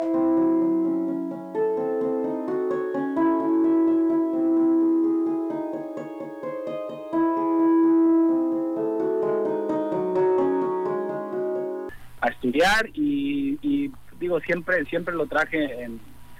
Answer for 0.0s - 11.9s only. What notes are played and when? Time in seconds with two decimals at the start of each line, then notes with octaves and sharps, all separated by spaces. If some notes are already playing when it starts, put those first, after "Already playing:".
Already playing: E4 C5
0.14 C4
0.37 F#3
0.61 F#3
0.85 C#4
1.08 C#4
1.31 C#4
1.55 A4
1.77 C4
2.01 C4
2.24 D#4
2.48 F#4
2.71 C#5
2.94 C#4
3.16 E4
3.40 E4
3.64 E5
3.87 E5
4.10 E4
4.33 C4
4.57 C4
4.81 G#4
5.04 G#4
5.26 G#4
5.50 D#4
5.73 C#5
5.97 C#5
6.20 C#5
6.43 C5
6.67 D#5
6.89 D#5
7.13 E4
7.37 G#4
7.59 E4
7.83 G#4
8.05 D#4
8.29 C4
8.52 C4
8.76 A3
9.00 F#4
9.22 G#3
9.45 D#4
9.69 D#4
9.92 F#3
10.15 F#3
10.38 C#4
10.61 C#4
10.85 G#3
11.09 G#3
11.32 F#4
11.55 C#5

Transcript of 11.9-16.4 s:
a estudiar y, digo siempre siempre lo traje en,